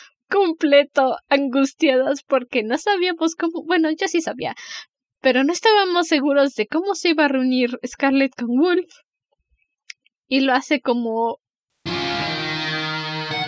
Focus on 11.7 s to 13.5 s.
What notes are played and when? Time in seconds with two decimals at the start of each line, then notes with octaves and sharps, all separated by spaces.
11.86 C#4 F4
12.18 D#3
13.31 F#5